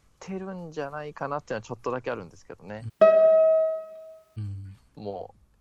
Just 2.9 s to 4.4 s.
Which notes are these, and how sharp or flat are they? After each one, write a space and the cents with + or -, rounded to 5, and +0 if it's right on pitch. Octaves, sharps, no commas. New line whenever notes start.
D#5 +45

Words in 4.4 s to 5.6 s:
ん。も